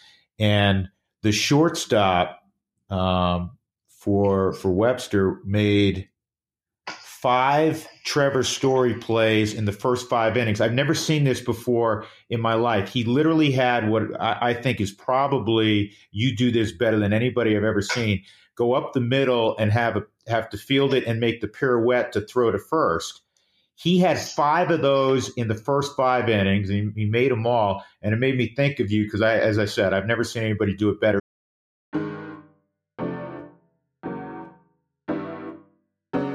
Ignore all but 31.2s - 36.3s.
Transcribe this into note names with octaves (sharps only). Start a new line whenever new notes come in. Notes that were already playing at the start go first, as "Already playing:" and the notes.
G2 D#3 G#3
E2 C3 F3 A3 D4
E2 C#3 F#3 A#3
G2 D#3 G3 B3 E4
C#3 F#3 B3 D4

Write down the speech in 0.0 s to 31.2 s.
and the shortstop um, for for Webster made five Trevor Story plays in the first five innings. I've never seen this before in my life. He literally had what I, I, think is probably you do this better than anybody I've ever seen. Go up the middle and have a, have to field it and make the pirouette to throw to first. He had five of those in the first five innings. He, he made them all, and it made me think of you because, I, as I said, I've never seen anybody do it better.